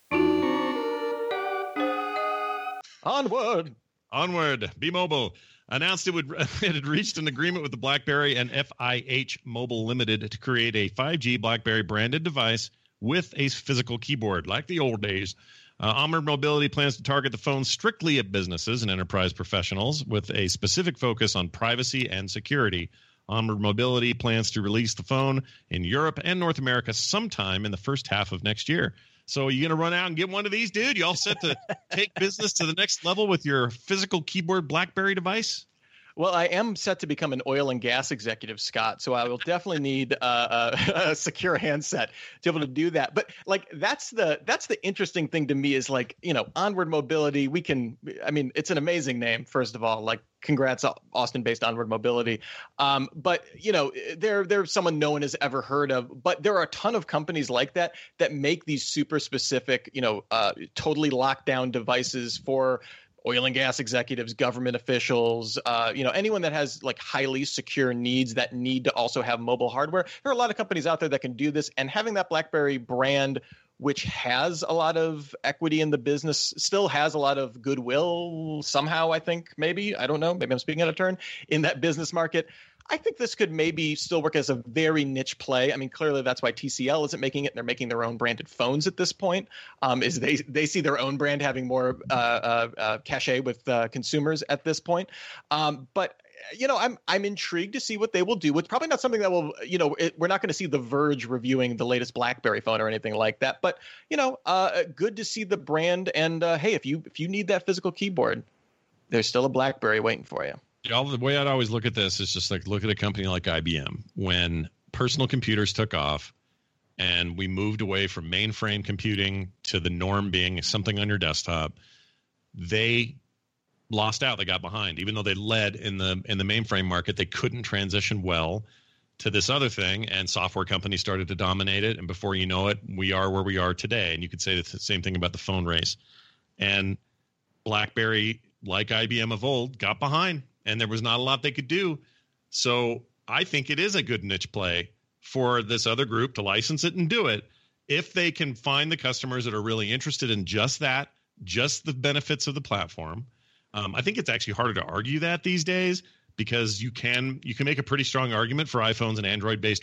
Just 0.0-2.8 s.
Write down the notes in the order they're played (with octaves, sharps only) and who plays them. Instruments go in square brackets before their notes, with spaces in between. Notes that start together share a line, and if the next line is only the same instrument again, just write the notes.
[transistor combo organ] E2 [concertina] D4 D5 [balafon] D#4 F4 F#4
[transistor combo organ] C4 A#5 C#6
A#4
[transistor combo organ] G4 F#5 D6 [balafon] D5
[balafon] D4 C5 [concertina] G#4 [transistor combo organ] F#5 D#6
[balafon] D#5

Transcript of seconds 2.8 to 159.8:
Onward. Onward, B-Mobile announced it would it had reached an agreement with the BlackBerry and FIH Mobile Limited to create a 5G BlackBerry branded device with a physical keyboard, like the old days. Uh, Mobility plans to target the phone strictly at businesses and enterprise professionals with a specific focus on privacy and security. Onward Mobility plans to release the phone in Europe and North America sometime in the first half of next year. So, are you going to run out and get one of these, dude? You all set to take business to the next level with your physical keyboard BlackBerry device? Well, I am set to become an oil and gas executive, Scott. So I will definitely need uh, a, a, secure handset to be able to do that. But like that's the that's the interesting thing to me is like you know onward mobility. We can. I mean, it's an amazing name. First of all, like congrats austin-based onward mobility um, but you know they're they're someone no one has ever heard of but there are a ton of companies like that that make these super specific you know uh, totally locked down devices for oil and gas executives, government officials, uh, you know, anyone that has like highly secure needs that need to also have mobile hardware. There are a lot of companies out there that can do this, and having that BlackBerry brand which has a lot of equity in the business, still has a lot of goodwill somehow, I think, maybe. I don't know. Maybe I'm speaking out of turn in that business market. I think this could maybe still work as a very niche play. I mean, clearly that's why TCL isn't making it. They're making their own branded phones at this point. Um, is they they see their own brand having more uh, uh, uh, cachet with uh, consumers at this point. Um, but you know, I'm I'm intrigued to see what they will do. It's probably not something that will, you know, it, we're not going to see The Verge reviewing the latest BlackBerry phone or anything like that. But you know, uh, good to see the brand. And uh, hey, if you if you need that physical keyboard, there's still a BlackBerry waiting for you. Yeah, the way I'd always look at this is just like look at a company like IBM when personal computers took off and we moved away from mainframe computing to the norm being something on your desktop. They lost out. They got behind, even though they led in the in the mainframe market. They couldn't transition well to this other thing, and software companies started to dominate it. And before you know it, we are where we are today. And you could say the same thing about the phone race. And BlackBerry, like IBM of old, got behind, and there was not a lot they could do. So I think it is a good niche play for this other group to license it and do it if they can find the customers that are really interested in just that, just the benefits of the platform um, I think it's actually harder to argue that these days because you can you can make a pretty strong argument for iPhones and Android based